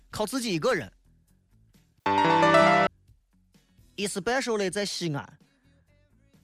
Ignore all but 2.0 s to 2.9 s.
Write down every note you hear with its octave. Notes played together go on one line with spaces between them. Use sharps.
G2 A5
A#5
E3
A5
G2 D5
E5
G3
F5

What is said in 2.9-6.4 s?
，especially 在西安